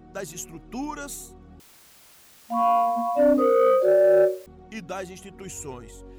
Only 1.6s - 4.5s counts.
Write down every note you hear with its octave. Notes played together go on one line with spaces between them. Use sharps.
A#3 F5 B5 C#6
C4 D4 D5
A#4 C5 D#6
F#4 A#4 C#5 D5